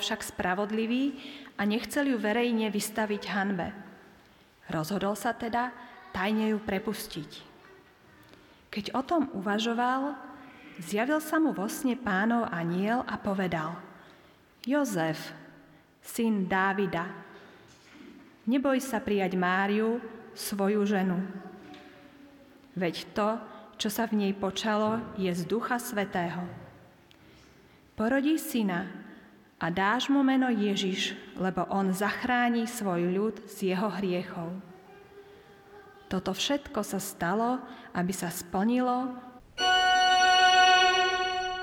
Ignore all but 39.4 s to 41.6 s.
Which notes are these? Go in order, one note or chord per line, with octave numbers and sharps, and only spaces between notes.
F#4 F#6